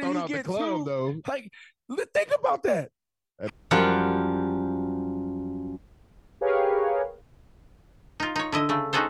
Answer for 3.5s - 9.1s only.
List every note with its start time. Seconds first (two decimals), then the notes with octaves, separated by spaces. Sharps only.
3.71 F#2 F3 G3 F4 F#5
6.41 G4 G#4 A#4 B4 C#5 F5
8.20 D#4 F4
8.36 D#4 C#5
8.52 D3 E4 D#5
8.69 C#3 A3
8.93 C#4 D#4 F#4 G#4 A4 C5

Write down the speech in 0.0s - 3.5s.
did thrown he out the club two? though. Like, li- think about that. That